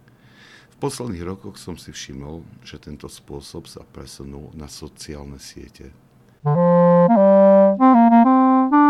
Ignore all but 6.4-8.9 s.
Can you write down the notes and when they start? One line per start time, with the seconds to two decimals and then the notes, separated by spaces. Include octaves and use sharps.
6.45 D3
6.56 F3
7.09 A#3
7.17 G3
7.79 C4
7.94 A#3
8.10 A#3
8.25 C4
8.72 D4